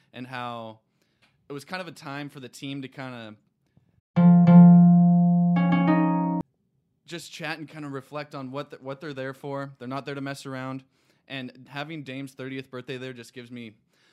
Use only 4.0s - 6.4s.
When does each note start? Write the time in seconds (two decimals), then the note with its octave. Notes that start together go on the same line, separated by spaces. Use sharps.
4.16 F3
4.47 F3
5.56 C#4
5.72 C#4
5.87 D#4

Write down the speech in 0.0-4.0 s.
and how it was kind of a time for the team to kind of